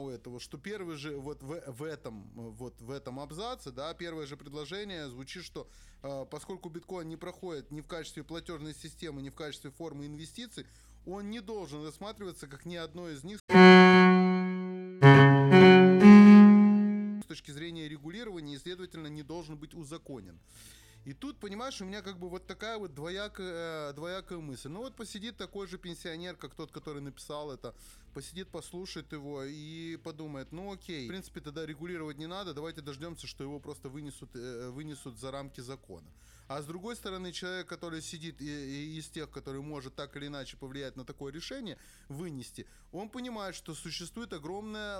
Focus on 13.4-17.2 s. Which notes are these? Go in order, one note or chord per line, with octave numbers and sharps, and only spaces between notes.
F#3
C#3
F#3
G#3